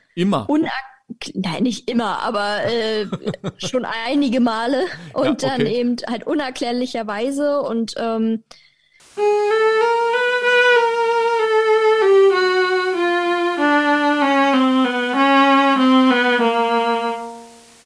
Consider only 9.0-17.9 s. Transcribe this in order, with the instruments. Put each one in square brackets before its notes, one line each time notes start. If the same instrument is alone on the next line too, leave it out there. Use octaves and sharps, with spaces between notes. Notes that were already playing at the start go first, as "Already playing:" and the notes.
[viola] G#4
A4
A#4
B4
B4
A#4
A4
G4
F#4
F4
D4
C#4
C4
B3
C#4
C4
B3
A#3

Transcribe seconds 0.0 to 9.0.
Immer. Unak Nein, nicht immer, aber äh, schon einige Male und Ja, dann okay. eben halt unerklärlicherweise und ähm,